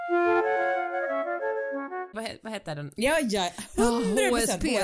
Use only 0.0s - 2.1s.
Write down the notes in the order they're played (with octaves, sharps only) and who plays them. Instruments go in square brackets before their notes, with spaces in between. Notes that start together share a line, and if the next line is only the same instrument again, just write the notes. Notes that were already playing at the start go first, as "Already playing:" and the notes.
Already playing: [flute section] F5
F4
A4
G5
C#5 F#5
F4
F4
C#5 F#5
D#5
C#4 E5
F4 D5
A4 C#5
C#5
C#4
F#4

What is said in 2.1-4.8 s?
vad, vad heter den? Ja, ja, 100% HSP.